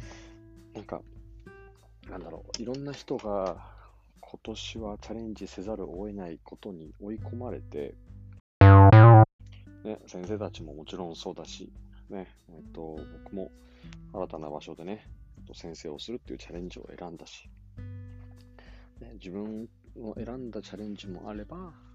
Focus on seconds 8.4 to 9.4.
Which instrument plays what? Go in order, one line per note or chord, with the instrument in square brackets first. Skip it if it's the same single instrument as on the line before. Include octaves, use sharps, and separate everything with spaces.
[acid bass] G2
A2
A#2
A2